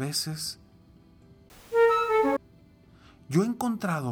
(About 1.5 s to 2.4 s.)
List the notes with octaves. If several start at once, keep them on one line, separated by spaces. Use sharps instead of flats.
A#4
E6
A4
C#4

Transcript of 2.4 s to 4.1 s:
Yo he encontrado